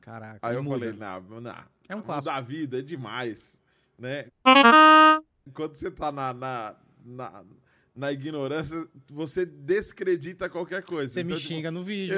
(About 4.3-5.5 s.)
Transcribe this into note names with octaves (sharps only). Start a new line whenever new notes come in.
C4
C#4
A#3
D#4